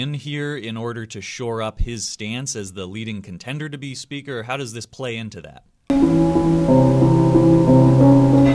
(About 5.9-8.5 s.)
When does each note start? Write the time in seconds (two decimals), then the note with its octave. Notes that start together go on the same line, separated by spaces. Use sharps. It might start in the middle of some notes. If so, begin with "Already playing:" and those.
Already playing: C#4
6.02 E3
6.35 E3
6.68 C3
7.01 E3
7.34 E3
7.67 C3
8.00 C#4
8.33 C#4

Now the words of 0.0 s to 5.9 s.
win here in order to shore up his stance as the leading contender to be Speaker? How does this play into that?